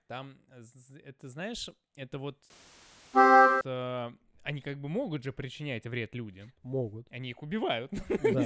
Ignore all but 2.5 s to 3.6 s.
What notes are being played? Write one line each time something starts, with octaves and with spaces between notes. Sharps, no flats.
C4 G4 C5